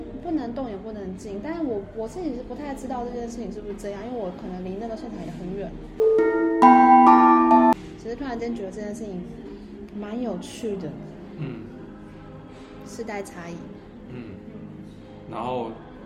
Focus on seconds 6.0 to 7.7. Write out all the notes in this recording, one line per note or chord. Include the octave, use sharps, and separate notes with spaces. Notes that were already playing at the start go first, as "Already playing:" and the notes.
Already playing: A4
E4
B3 G5 B5
E4 A5 D6
B3 E5 A5